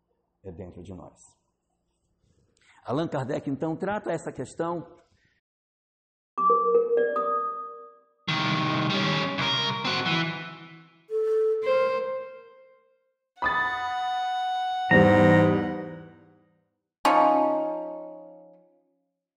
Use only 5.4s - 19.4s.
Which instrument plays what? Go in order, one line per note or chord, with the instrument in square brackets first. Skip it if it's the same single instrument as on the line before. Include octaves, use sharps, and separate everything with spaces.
[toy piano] D6
A#4
A#4
D5
D#6
[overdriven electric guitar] C2 D#3
G3 C#4
C2 A#4
C4 F#4
E3
[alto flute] A4
[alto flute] A#4 [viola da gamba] C5
[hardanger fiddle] F#5 [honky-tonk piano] B5 D#6 A6
[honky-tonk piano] E2 G3 [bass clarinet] G#2 [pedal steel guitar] A#5
[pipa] F3 C#4 D#4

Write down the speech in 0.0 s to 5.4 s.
é dentro de nós. Allan Kardec então trata essa questão